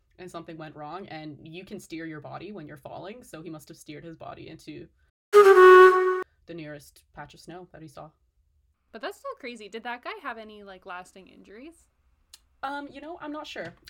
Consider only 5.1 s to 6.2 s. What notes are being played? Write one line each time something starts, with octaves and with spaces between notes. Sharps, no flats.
G#4
G4
F#4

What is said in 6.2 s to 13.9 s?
the nearest patch of snow that he saw But that's still crazy. Did that guy have any like lasting injuries? um you know i'm not sure